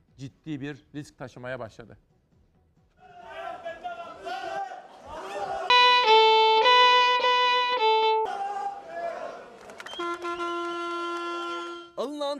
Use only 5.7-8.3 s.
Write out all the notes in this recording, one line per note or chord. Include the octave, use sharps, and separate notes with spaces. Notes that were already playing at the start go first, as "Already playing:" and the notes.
Already playing: B4
A4
B4
B4
A4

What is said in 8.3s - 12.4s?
Alınan